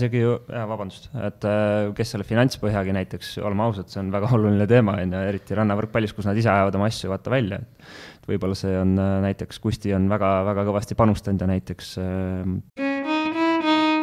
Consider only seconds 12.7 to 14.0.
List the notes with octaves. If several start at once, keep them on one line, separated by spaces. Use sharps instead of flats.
C#4
D#4
E4
D#4